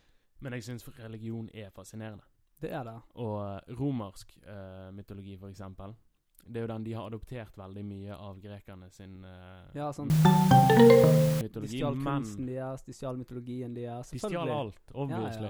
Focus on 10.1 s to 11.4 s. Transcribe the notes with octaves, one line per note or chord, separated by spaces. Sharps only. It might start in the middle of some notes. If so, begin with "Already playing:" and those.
Already playing: D#3
F#3 A5
C3 G5
A4
A#3 A#4
C5
D#3